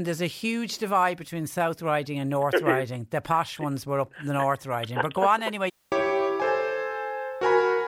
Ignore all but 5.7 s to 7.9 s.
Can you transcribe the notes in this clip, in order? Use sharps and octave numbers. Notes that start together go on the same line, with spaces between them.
E4 G4 C#5 D6
A4 C5 G#5
F#4 A#4 G#5 B5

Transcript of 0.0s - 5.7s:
There's a huge divide between South Riding and North Riding. The posh ones were up the North Riding, but go on anyway.